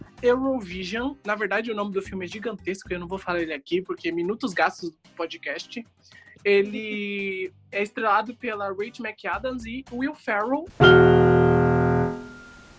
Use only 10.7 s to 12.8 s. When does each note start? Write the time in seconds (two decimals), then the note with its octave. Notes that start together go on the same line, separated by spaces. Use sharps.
10.80 E1 F#4 F6 G7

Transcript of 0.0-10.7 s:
Eurovision. Na verdade, o nome do filme é gigantesco, eu não vou falar ele aqui, porque minutos gastos do podcast. Ele é estrelado pela Rachel McAdams e Will Ferrell.